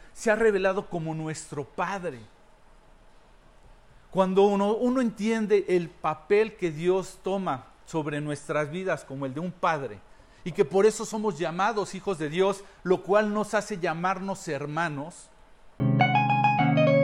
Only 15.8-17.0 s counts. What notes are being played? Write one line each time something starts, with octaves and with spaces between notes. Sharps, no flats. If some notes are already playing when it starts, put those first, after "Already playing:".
Already playing: C3 D#3 G#3 C#4
F#5
G#5
G#5
G#5
C3 D#3 A#3 C#4 F#5
D#5
C#5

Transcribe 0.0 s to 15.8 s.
se ha revelado como nuestro Padre. Cuando uno, uno entiende el papel que Dios toma sobre nuestras vidas como el de un Padre, y que por eso somos llamados hijos de Dios, lo cual nos hace llamarnos hermanos.